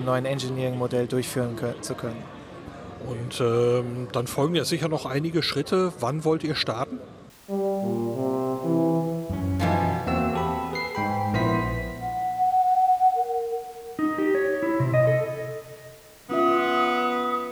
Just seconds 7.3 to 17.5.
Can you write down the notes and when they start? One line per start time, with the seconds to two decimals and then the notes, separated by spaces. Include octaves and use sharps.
7.49 G3
7.82 A#2
8.15 C3
8.64 E3
9.30 F#2 C#4
9.59 B2 E3 F3
10.06 E2 A#3 C4 F#4 E6
10.33 G4 A4 B5
10.71 G#4 B4 C7
10.95 G#2 G5 B5
11.33 A#1 B3 E4 C5 B6
12.02 F#5
13.16 A#4
13.99 D#4
14.18 G4
14.35 C#5
14.63 E4
14.80 C3
14.94 D#5
15.07 A4
16.30 B3 C#4 F4 E5 D#6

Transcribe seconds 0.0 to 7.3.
neuen Engineering-Modell durchführen zu können. Und ähm, dann folgen ja sicher noch einige Schritte. Wann wollt ihr starten?